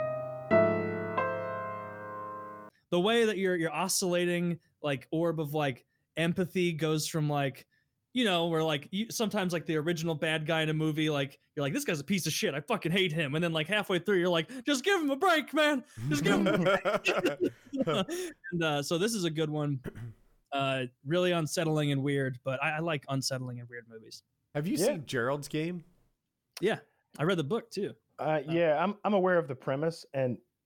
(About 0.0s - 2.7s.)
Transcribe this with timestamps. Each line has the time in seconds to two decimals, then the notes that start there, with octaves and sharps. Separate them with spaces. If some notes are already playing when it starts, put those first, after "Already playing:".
Already playing: C3 D#5
0.51 G#2 F3 A3 E5
1.17 C5